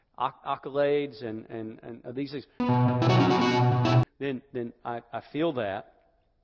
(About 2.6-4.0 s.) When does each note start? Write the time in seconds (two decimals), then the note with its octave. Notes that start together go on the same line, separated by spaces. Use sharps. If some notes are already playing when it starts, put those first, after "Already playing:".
Already playing: B3
2.69 B2
2.88 B2
3.02 E4
3.09 F#3 F#4
3.20 C#4
3.30 B3 F#4
3.41 F#4
3.51 B2
3.72 B2
3.85 E4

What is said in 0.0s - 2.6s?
accolades and, and, and these things,